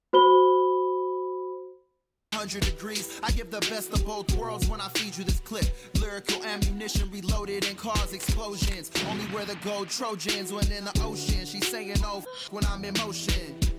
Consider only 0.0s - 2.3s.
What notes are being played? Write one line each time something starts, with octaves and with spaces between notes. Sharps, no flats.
F#4 C5 B5 G7